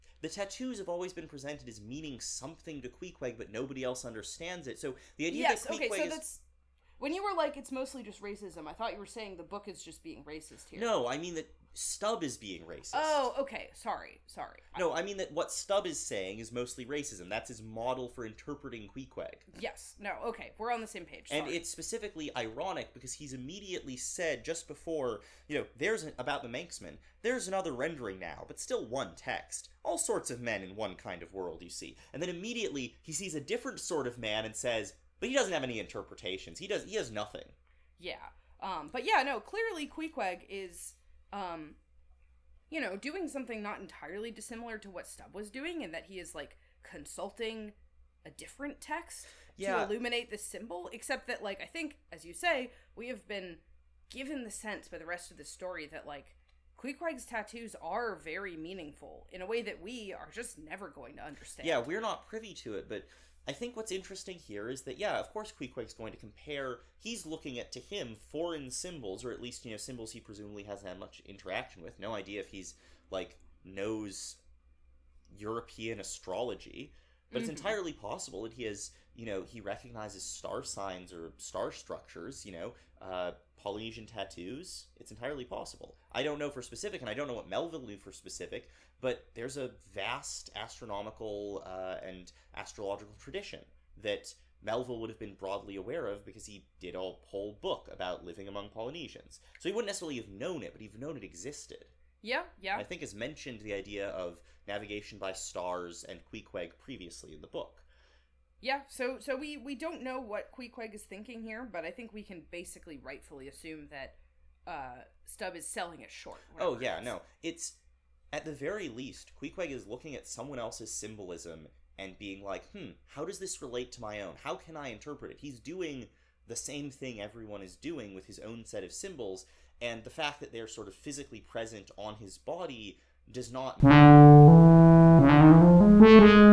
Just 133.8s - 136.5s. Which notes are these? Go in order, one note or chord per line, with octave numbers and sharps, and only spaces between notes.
C#3
D3
E3
C#3
D3
D#3
E3
F3
G#3
A3
G#3